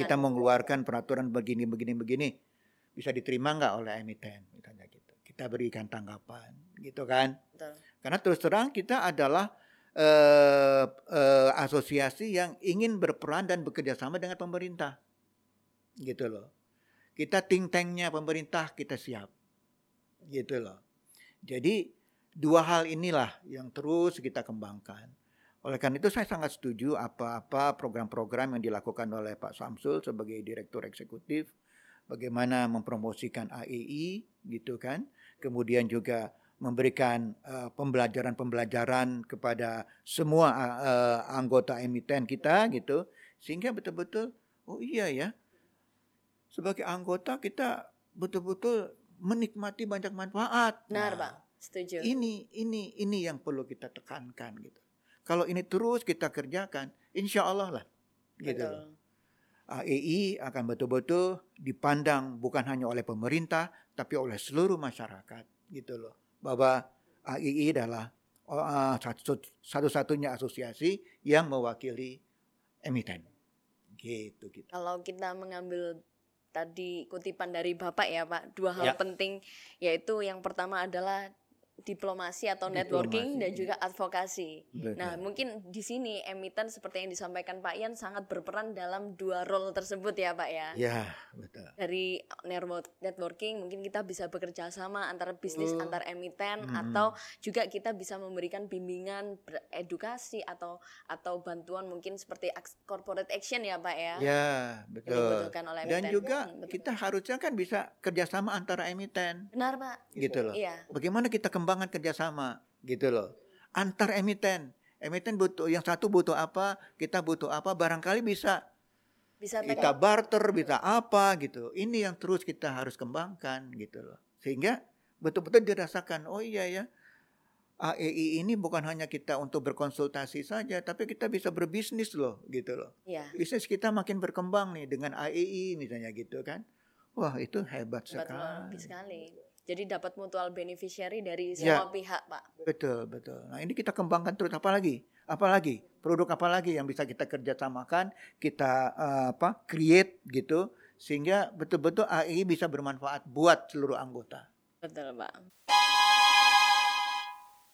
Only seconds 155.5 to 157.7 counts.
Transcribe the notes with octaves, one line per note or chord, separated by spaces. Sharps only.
G#5 B5 C6 D#6 G#6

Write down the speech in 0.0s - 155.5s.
kita mengeluarkan peraturan begini begini begini bisa diterima nggak oleh emiten misalnya gitu. Kita berikan tanggapan gitu kan? Betul. Karena terus terang kita adalah uh, uh, asosiasi yang ingin berperan dan bekerja sama dengan pemerintah. Gitu loh. Kita think tanknya pemerintah kita siap. Gitu loh. Jadi dua hal inilah yang terus kita kembangkan oleh karena itu saya sangat setuju apa-apa program-program yang dilakukan oleh Pak Samsul sebagai Direktur Eksekutif, bagaimana mempromosikan AEI gitu kan, kemudian juga memberikan uh, pembelajaran-pembelajaran kepada semua uh, anggota emiten kita gitu, sehingga betul-betul oh iya ya, sebagai anggota kita betul-betul menikmati banyak manfaat. Benar, nah, Pak. Setuju. Ini ini ini yang perlu kita tekankan gitu. Kalau ini terus kita kerjakan, insya Allah lah. Gitu loh. AEI akan betul-betul dipandang bukan hanya oleh pemerintah, tapi oleh seluruh masyarakat. Gitu loh. Bahwa AEI adalah uh, satu-satunya asosiasi yang mewakili emiten. Gitu, gitu. Kalau kita mengambil tadi kutipan dari Bapak ya Pak, dua hal ya. penting yaitu yang pertama adalah diplomasi atau networking dan juga advokasi. Betul. Nah, mungkin di sini emiten seperti yang disampaikan Pak Ian sangat berperan dalam dua role tersebut ya, Pak ya. Ya, betul. Dari networking mungkin kita bisa bekerja sama antara bisnis uh. antar emiten hmm. atau juga kita bisa memberikan bimbingan edukasi atau atau bantuan mungkin seperti corporate action ya, Pak ya. Ya, betul. Oleh emiten. Dan juga hmm, kita harusnya kan bisa kerjasama antara emiten. Benar, Pak. Gitu loh. Iya. Bagaimana kita perkembangan kerjasama gitu loh antar emiten emiten butuh yang satu butuh apa kita butuh apa barangkali bisa bisa kita barter bisa apa gitu ini yang terus kita harus kembangkan gitu loh sehingga betul-betul dirasakan oh iya ya AEI ini bukan hanya kita untuk berkonsultasi saja, tapi kita bisa berbisnis loh, gitu loh. Ya. Bisnis kita makin berkembang nih dengan AEI misalnya gitu kan. Wah itu hebat, hebat sekali. sekali. Jadi dapat mutual beneficiary dari ya. semua ya, pihak, Pak. Betul, betul. Nah, ini kita kembangkan terus apa lagi? Apa lagi? Produk apa lagi yang bisa kita kerjasamakan, kita uh, apa? create gitu sehingga betul-betul AI bisa bermanfaat buat seluruh anggota. Betul, Pak.